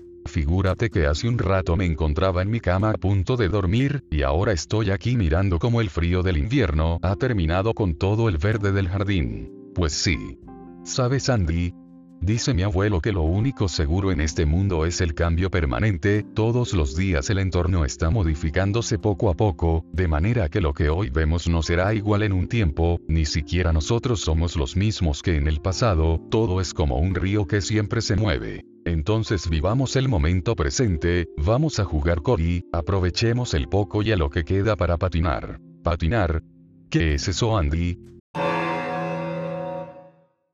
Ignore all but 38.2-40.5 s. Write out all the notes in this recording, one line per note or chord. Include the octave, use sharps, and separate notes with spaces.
E2 G#2 C#3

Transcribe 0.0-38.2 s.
Figúrate que hace un rato me encontraba en mi cama a punto de dormir, y ahora estoy aquí mirando como el frío del invierno ha terminado con todo el verde del jardín. Pues sí. ¿Sabes Andy? Dice mi abuelo que lo único seguro en este mundo es el cambio permanente, todos los días el entorno está modificándose poco a poco, de manera que lo que hoy vemos no será igual en un tiempo, ni siquiera nosotros somos los mismos que en el pasado, todo es como un río que siempre se mueve. Entonces vivamos el momento presente, vamos a jugar Cory, aprovechemos el poco y a lo que queda para patinar. ¿Patinar? ¿Qué es eso Andy?